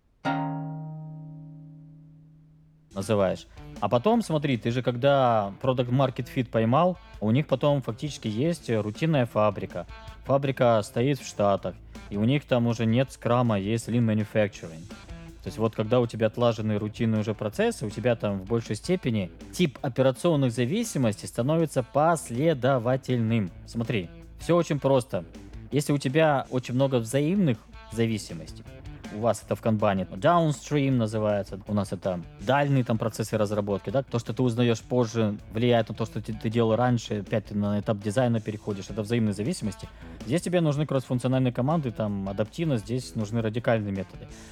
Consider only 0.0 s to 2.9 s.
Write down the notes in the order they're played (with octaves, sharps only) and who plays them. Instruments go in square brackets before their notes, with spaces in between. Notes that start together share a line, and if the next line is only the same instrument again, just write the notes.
[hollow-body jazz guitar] D#3 C#4 F5 F#5 A#5